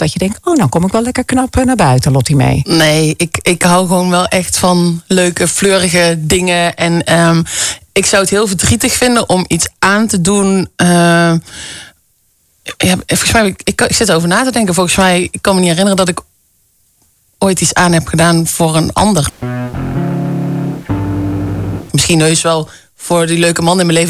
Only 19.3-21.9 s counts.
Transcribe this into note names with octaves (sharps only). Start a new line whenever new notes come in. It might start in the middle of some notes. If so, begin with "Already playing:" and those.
B2
F1
C#3 F3
A1 G2 D4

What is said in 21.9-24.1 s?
Misschien heus wel voor die leuke man in mijn leven.